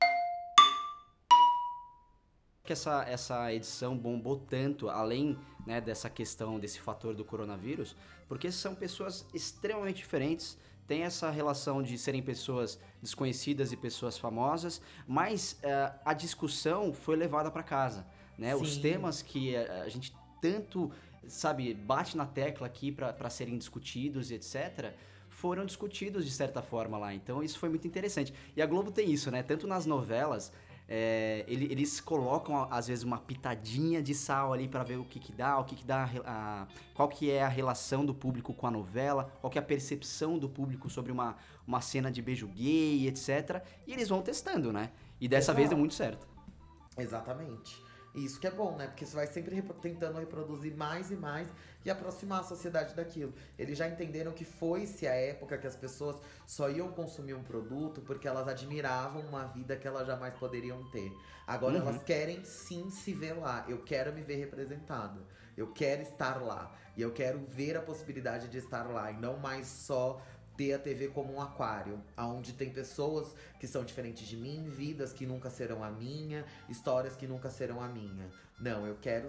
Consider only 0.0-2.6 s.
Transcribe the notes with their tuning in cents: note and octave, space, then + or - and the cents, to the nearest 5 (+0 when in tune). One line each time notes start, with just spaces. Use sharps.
F5 +5
D6 +0
B5 -30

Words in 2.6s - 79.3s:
que essa, essa edição bombou tanto, além né, dessa questão, desse fator do coronavírus, porque são pessoas extremamente diferentes, tem essa relação de serem pessoas desconhecidas e pessoas famosas, mas uh, a discussão foi levada para casa, né? Sim. Os temas que a, a, gente tanto, sabe, bate na tecla aqui para serem discutidos e etc., foram discutidos de certa forma lá. Então isso foi muito interessante. E a Globo tem isso, né? Tanto nas novelas, é, ele, eles colocam às vezes uma pitadinha de sal ali para ver o que que dá, o que que dá, a, qual que é a relação do público com a novela, qual que é a percepção do público sobre uma, uma cena de beijo gay, etc. E eles vão testando, né? E dessa Exato. vez deu muito certo. Exatamente. E isso que é bom, né? Porque você vai sempre tentando reproduzir mais e mais e aproximar a sociedade daquilo. Eles já entenderam que foi-se a época que as pessoas só iam consumir um produto porque elas admiravam uma vida que elas jamais poderiam ter. Agora uhum. elas querem sim se ver lá. Eu quero me ver representada. Eu quero estar lá. E eu quero ver a possibilidade de estar lá. E não mais só ter a TV como um aquário, onde tem pessoas que são diferentes de mim, vidas que nunca serão a minha, histórias que nunca serão a minha. Não, eu quero